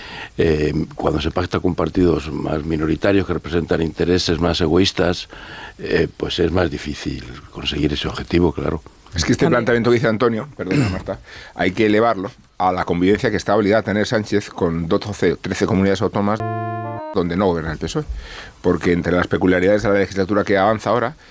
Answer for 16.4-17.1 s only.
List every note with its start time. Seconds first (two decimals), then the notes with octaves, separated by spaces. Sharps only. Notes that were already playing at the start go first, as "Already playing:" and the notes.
Already playing: A2 F4
16.84 D4
16.95 D#4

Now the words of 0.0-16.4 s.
Eh, cuando se pacta con partidos más minoritarios que representan intereses más egoístas, eh, pues es más difícil conseguir ese objetivo, claro. Es que este planteamiento que dice Antonio, perdona Marta, hay que elevarlo a la convivencia que está obligada a tener Sánchez con 12 o 13 comunidades autónomas